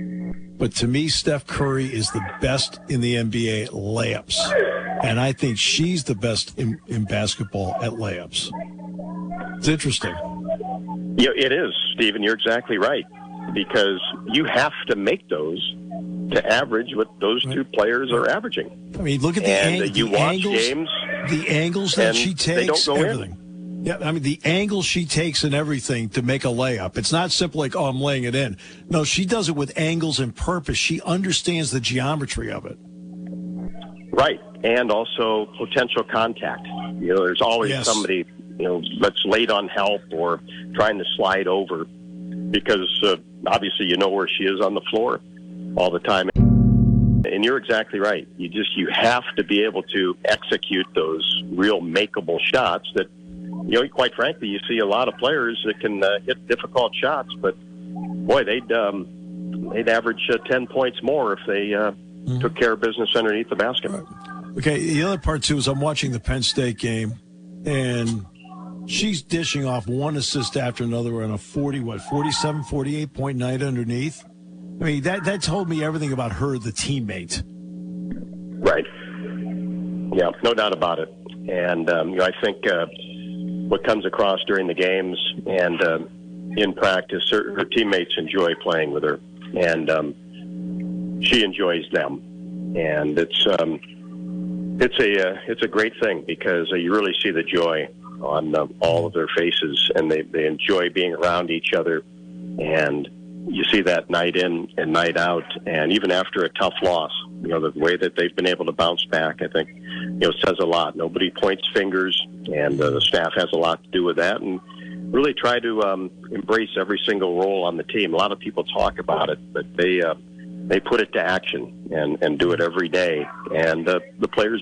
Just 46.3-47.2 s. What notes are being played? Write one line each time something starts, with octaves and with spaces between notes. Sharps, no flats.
G#1 B2 G3 A#3